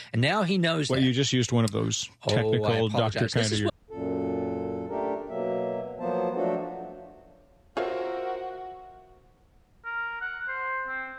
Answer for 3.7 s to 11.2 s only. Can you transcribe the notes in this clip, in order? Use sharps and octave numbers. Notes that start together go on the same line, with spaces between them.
F#2 A#2 A4
A3 D4 G4 A4 A#4
B2 F#3 A#3 E5
F3 F#3 A#3 B3 C5 A5
F3 F#3 A3 D4 F#4 A4
F4 F#4 A#4 C5 C#5 E5 F5
A#4
F#5
C5
C4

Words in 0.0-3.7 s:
And now he knows well, that. you just used one of those technical oh, doctor kind This is years.